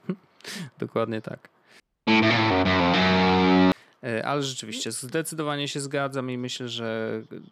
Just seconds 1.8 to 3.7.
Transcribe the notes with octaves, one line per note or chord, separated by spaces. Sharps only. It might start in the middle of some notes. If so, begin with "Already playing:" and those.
A2
A2
A#2
A2
F#2
F#2
F2
F#2